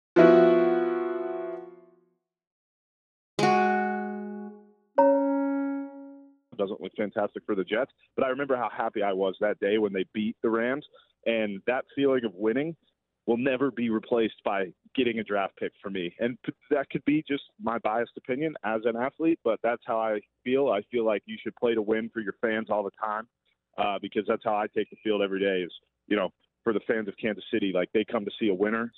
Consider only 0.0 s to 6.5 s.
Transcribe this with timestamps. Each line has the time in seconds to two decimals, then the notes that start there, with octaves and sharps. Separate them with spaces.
0.16 F3 B3 E4 F#4
3.39 G#3 F#4
4.98 C#4 C#5 A#5